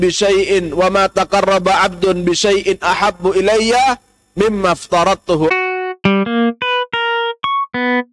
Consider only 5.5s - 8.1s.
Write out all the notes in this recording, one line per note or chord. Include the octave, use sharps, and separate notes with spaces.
F#4
G3
A#3
B4
A#4
C#6
B3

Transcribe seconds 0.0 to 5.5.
bi syai'in wa ma taqarraba 'abdun bi syai'in ahabbu ilayya mimma aftaradtuhu